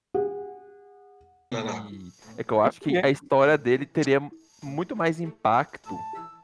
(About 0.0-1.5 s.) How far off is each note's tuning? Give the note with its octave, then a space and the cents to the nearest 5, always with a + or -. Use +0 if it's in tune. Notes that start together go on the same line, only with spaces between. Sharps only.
G#4 -40 F#5 -15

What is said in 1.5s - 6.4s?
que. É que eu acho que a história dele teria muito mais impacto